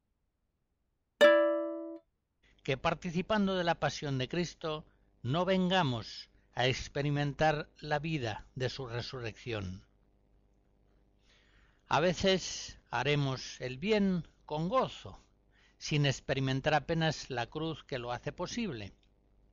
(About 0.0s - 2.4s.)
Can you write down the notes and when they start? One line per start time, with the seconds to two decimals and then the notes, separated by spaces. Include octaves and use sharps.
1.21 E4 D5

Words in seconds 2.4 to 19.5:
que participando de la pasión de Cristo no vengamos a experimentar la vida de su resurrección. A veces haremos el bien con gozo, sin experimentar apenas la cruz que lo hace posible.